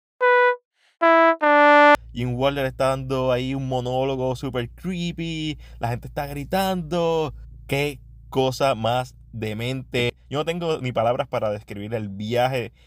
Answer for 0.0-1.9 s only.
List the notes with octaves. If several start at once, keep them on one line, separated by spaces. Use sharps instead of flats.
B4
E4
D4